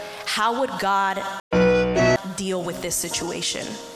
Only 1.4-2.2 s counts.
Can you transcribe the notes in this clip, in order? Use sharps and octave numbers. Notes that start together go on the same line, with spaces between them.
B1 B4
B2 F#3 E5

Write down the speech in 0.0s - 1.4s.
how would God